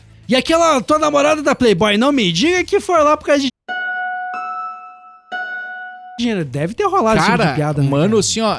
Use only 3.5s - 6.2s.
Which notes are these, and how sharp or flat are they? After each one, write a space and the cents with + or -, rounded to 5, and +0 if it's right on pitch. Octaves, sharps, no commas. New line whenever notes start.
F#5 -15
E6 -5
F#5 -10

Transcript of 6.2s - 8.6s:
dinheiro. Deve ter rolado esse tipo Cara, de piada, né, mano, cara? assim, ó.